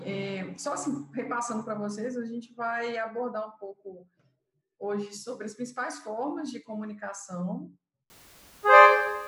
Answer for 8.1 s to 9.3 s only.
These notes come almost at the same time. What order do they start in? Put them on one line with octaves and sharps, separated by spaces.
G#4 C5 D5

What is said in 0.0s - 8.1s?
É, só assim, repassando para vocês, a gente vai abordar um pouco hoje sobre as principais formas de comunicação,